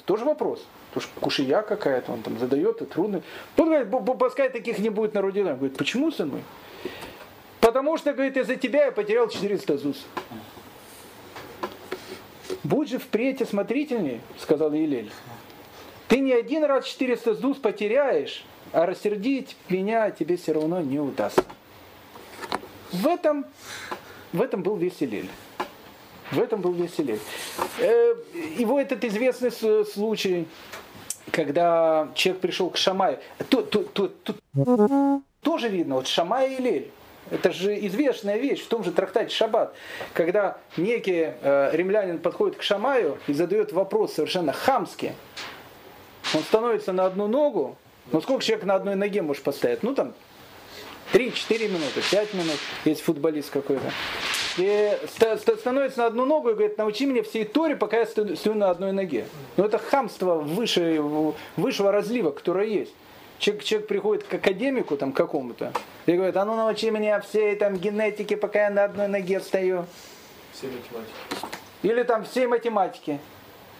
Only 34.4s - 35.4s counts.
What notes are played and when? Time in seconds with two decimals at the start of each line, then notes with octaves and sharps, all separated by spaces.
34.54 C#3
34.66 B3
34.77 G#3
34.89 C#4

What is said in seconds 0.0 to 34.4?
тоже вопрос. Потому что кушия какая-то, он там задает, и трудно. Он говорит, «Бу- бу- пускай таких не будет на родине. Он говорит, почему, сын мой? Потому что, говорит, из-за тебя я потерял 400 ЗУС. Будь же впредь осмотрительней, сказал Елель. Ты не один раз 400 ЗУС потеряешь, а рассердить меня тебе все равно не удастся. В этом, в этом был весь Елель. В этом был весь Елель. Э, Его этот известный случай, когда человек пришел к Шамаю. Тут, тут- тут- тут